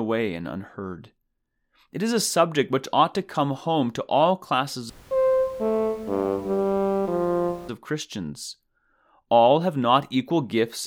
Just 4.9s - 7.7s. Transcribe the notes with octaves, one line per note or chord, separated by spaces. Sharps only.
C5
A3
G2
G3
F3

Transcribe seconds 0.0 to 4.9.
away and unheard. It is a subject which ought to come home to all classes